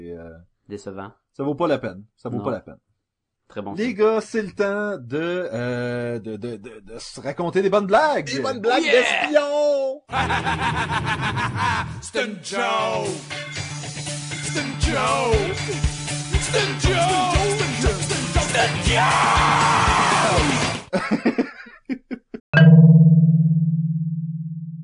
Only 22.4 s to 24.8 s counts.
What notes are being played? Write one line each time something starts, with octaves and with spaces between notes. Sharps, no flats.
D3 E3